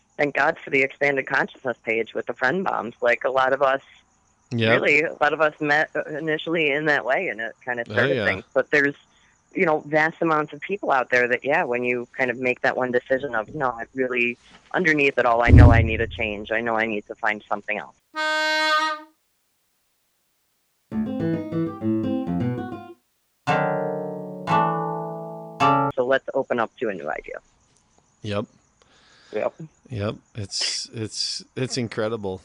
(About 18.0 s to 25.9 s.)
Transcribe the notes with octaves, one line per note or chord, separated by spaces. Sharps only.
D#4
D2
C4
E3
D#4
E3
G4
A2
C4
F2
B2
F#4
F4
D3 D#3 F#3
E3 A3 D4
C#3 A4 D5